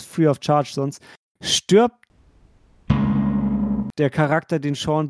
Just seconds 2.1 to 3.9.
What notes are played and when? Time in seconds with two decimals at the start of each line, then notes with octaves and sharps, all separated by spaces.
2.90 C2 C#3 G#3 A#3